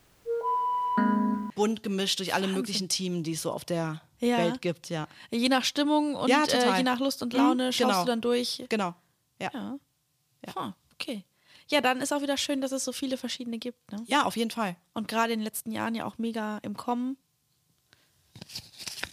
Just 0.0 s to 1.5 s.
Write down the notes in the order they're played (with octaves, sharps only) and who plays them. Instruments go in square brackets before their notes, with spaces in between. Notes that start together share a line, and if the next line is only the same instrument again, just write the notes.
[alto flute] A#4
B5
[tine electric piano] G#3 A#3 C4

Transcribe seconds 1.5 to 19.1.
bunt gemischt durch alle möglichen Themen, die es so auf der Ja. Welt gibt, ja. Je nach Stimmung und Ja, äh, je nach Lust und Laune Mhm, schaust genau. du dann durch. Genau. Ja. Ja. Ja. Ah, okay. Ja, dann ist auch wieder schön, dass es so viele verschiedene gibt. Ne? Ja, auf jeden Fall. Und gerade in den letzten Jahren ja auch mega im Kommen.